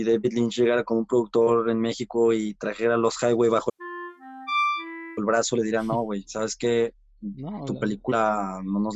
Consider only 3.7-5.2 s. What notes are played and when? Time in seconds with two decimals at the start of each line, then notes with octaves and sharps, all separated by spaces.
3.80 F4
4.17 C4
4.48 D6
4.78 E4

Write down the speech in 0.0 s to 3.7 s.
David Lynch llegara con un productor en México y trajera los Highway bajo